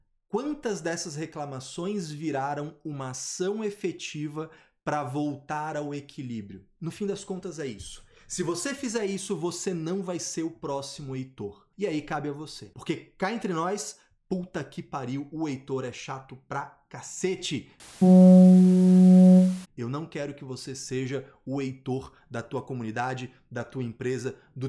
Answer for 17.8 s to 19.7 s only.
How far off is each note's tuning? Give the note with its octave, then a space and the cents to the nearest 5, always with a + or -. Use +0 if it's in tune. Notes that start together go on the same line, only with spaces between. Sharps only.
F#3 -10